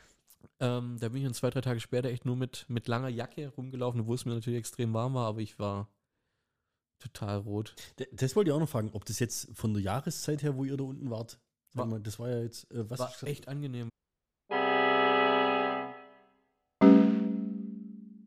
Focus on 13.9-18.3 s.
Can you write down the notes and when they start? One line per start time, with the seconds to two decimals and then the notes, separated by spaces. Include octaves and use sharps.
14.51 C3 G3 B3 G#4 E5
16.81 G3 A3 C#4 G4 B4